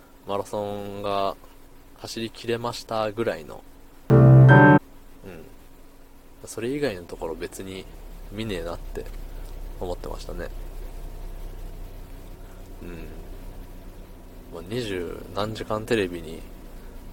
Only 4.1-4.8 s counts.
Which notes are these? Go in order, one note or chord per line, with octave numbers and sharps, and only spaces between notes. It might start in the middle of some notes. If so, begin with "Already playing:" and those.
Already playing: C2 C3 E3 A3
G2 D3 F#3 G6